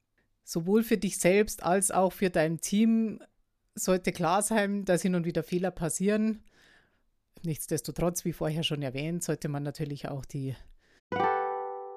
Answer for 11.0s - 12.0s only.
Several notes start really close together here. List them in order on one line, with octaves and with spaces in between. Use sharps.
B4 F#5 G4 A4